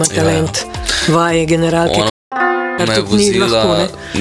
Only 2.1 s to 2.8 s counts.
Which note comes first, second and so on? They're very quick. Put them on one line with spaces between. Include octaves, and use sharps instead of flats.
C4 B3 F4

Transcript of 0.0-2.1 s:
talent, ja. vaje, generalke, Ona